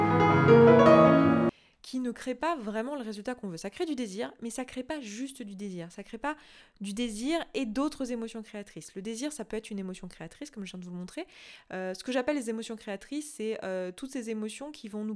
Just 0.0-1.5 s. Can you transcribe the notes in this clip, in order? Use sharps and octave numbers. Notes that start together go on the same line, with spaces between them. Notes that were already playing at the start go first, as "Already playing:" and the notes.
Already playing: G#2 E3 G#4
B3
G#4
C#3
A#3 A#4
E4 B4
C#5
E3 D#5
C#4
A#2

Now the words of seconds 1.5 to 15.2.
qui ne crée pas vraiment le résultat qu'on veut. Ça crée du désir, mais ça crée pas juste du désir. Ça crée pas du désir et d'autres émotions créatrices. Le désir, ça peut être une émotion créatrice, comme je viens de vous le montrer. Euh, ce que j'appelle les émotions créatrices, c'est euh, toutes ces émotions qui vont nous